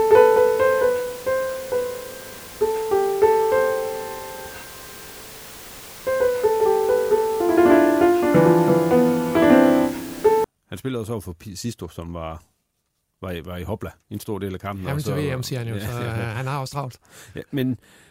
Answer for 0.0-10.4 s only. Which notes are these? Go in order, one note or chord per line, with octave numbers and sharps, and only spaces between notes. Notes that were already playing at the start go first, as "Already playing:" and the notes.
Already playing: A4
A4
B4
B4
C5
B4
C5
B4
A4
G4
A4
C5
C5
B4
A4
A4
G4
B4
A4
F4
E4
F4
D4
E4
F4
D4
E3
F3
E3
B3
E4
D4
C4
A4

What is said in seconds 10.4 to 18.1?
Han spillede også over for Sisto, som var, var, i, var i Hopla en stor del af kampen. Jamen så, til VM, siger han jo, ja, så ja, ja. han har også travlt. Ja, men